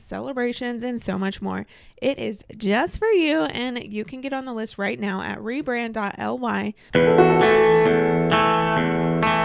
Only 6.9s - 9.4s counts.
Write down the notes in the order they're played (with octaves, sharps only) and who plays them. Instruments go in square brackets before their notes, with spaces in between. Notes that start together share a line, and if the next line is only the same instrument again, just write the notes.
[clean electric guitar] E2 [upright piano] B4
[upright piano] A4
F#4
A4
[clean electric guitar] E3 A3
E2
E3 A3
E2
E3 A3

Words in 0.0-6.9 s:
celebrations, and so much more. It is just for you, and you can get on the list right now at rebrand.ly